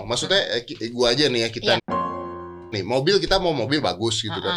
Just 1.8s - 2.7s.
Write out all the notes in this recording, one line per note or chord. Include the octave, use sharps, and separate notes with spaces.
F2 C#5 C6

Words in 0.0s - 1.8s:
Maksudnya eh, ki- gua aja nih ya kita Iya.